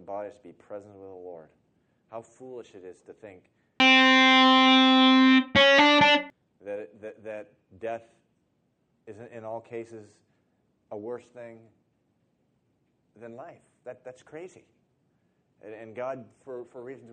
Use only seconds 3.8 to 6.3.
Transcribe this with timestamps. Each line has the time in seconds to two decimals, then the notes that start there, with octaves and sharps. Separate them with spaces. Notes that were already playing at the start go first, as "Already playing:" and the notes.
Already playing: C4
5.56 C#4
5.78 D4
6.01 D4